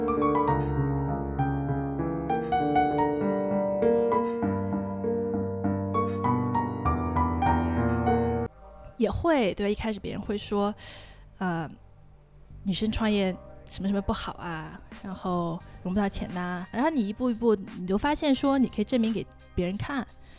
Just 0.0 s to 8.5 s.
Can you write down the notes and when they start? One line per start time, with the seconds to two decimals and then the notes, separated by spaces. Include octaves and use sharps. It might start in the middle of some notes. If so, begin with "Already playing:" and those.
Already playing: D2 D3 A#3
0.08 D6
0.17 D3 C#6
0.35 B5
0.48 C#2 A#5
0.77 C#3
1.08 C#2
1.38 C#3 G5
1.68 C#3
1.99 E3
2.30 A#3 G5
2.52 F#5
2.60 D3
2.76 F#5
2.91 D3
2.98 A#5
3.21 G3
3.51 G3
3.82 A#3
4.12 A#3 B5
4.42 G2
4.72 G2
5.04 A#3
5.33 G2
5.64 G2
5.94 A#3 C#6
6.24 B2 B5
6.55 B2 A#5
6.85 E2 D6
7.16 E2 B5
7.42 G5
7.46 E2 A#5
7.77 A#2
8.06 A#3 F#5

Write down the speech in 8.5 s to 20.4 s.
也会对吧？一开始别人会说，呃，女生创业什么什么不好啊，然后融不到钱呐、然后你一步一步，你就发现说你可以证明给别人看。